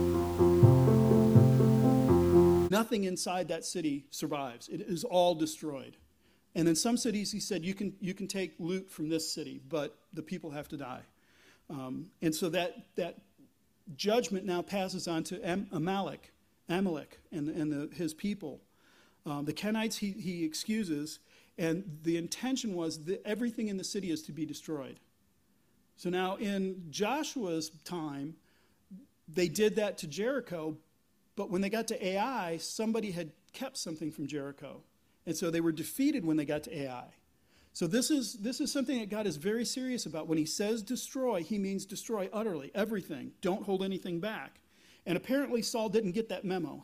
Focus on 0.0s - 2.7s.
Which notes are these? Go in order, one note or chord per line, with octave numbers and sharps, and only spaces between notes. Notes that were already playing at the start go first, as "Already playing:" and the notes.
Already playing: F2
F4
F2
C3
A3
A3
C3
A3
C4
F2
F3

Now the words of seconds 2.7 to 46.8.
Nothing inside that city survives. It is all destroyed and in some cities, he said, you can, you can take loot from this city, but the people have to die. Um, and so that, that judgment now passes on to Am- Amalek, Amalek and, and the, his people. Um, the Kenites he, he excuses, and the intention was that everything in the city is to be destroyed. So now in Joshua's time, they did that to Jericho, but when they got to Ai, somebody had kept something from Jericho. And so they were defeated when they got to Ai. So this is, this is something that God is very serious about. When he says destroy, he means destroy utterly, everything. Don't hold anything back. And apparently Saul didn't get that memo.